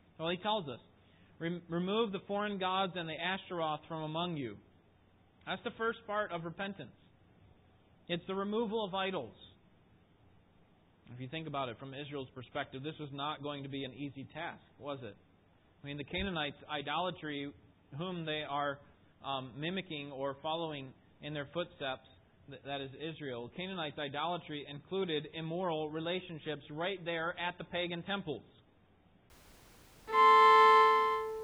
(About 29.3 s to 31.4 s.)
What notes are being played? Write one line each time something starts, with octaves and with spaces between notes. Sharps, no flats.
A4 C6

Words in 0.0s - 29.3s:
Well, he tells us remove the foreign gods and the Ashtaroth from among you. That's the first part of repentance. It's the removal of idols. If you think about it from Israel's perspective, this was not going to be an easy task, was it? I mean, the Canaanites' idolatry, whom they are um, mimicking or following in their footsteps, that is Israel, Canaanites' idolatry included immoral relationships right there at the pagan temples.